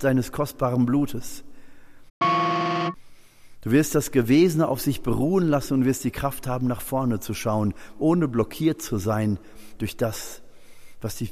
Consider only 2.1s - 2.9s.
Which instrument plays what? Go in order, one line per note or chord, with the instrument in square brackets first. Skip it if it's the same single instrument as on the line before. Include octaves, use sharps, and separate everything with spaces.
[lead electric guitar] E3 F4 [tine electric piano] C#6